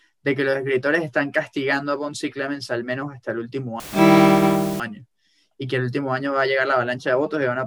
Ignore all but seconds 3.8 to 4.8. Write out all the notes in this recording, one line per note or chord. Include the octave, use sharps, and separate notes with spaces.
D#3 G3 E4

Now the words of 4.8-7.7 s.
año. Y que el último año va a llegar la avalancha de votos y van a